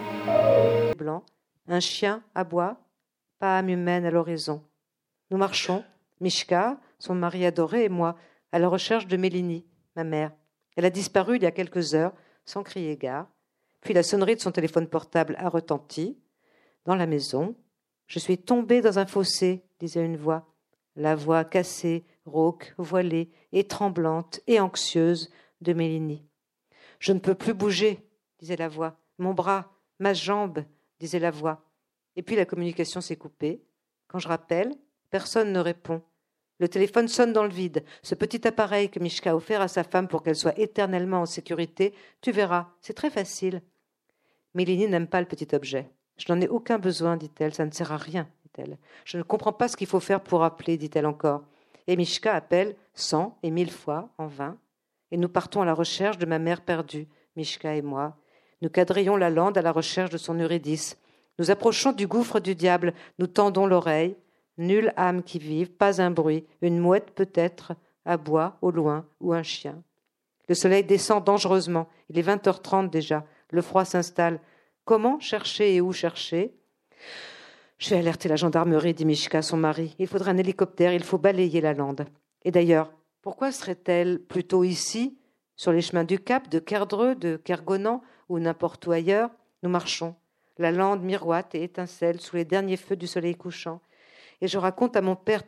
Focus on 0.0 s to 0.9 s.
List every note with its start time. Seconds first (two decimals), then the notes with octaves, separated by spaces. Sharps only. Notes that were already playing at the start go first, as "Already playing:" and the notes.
Already playing: A#2 G#3 D#4
0.28 E5
0.35 D#5
0.42 C#5
0.49 B4
0.56 A#4